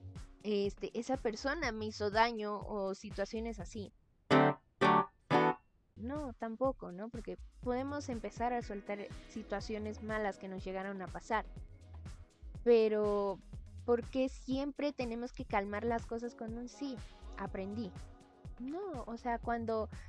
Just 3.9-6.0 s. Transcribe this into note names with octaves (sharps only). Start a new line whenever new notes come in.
D3 F#3 A3 C4 G4
D3 F#3 A3 C4 G4
E3 B3 D4 F#4 A4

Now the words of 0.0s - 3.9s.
este, esa persona me hizo daño o situaciones así.